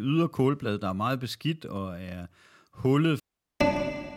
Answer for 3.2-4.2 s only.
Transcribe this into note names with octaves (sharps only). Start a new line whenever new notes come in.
D4